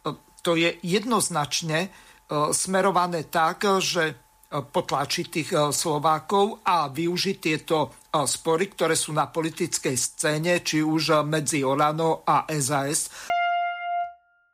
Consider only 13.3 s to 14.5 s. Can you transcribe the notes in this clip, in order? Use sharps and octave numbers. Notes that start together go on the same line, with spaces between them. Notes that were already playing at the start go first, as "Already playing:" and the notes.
Already playing: F5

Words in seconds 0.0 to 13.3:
to je jednoznačne smerované tak, že potlačiť tých Slovákov a využiť tieto spory, ktoré sú na politickej scéne, či už medzi Olano a SAS,